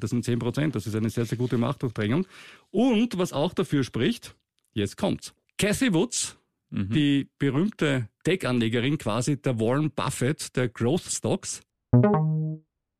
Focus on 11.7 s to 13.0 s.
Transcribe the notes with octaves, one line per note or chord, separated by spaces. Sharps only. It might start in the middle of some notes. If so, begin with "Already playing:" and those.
B2
G#3
D#3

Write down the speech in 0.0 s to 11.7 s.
Das sind 10 Prozent. Das ist eine sehr, sehr gute Machtdurchdringung. Und was auch dafür spricht, jetzt kommt's. Cathy Woods, mhm. die berühmte Tech-Anlegerin quasi der Warren Buffett der Growth Stocks.